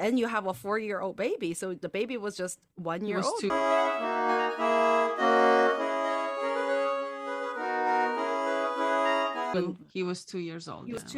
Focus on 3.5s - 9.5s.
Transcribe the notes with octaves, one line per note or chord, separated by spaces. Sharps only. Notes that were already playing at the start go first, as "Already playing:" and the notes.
Already playing: C#4 E4 G#4
E5
F#5
E5
A#3 D#4 F#4
G#5
A#5
G#5
A#3 E4 G#4 E5
A#3 C#4 F#4 D#5
C#4 E4 G#4
D#5
C#5
G#4
C#4 A#4
B4
C#5
C#4 G#4
B4
B4
B3 D#4 F#4 A#4
A#4
C#4 E4 G#4
B4
C#4 E4 G#4
A#5
B3 E4 G#4 G#5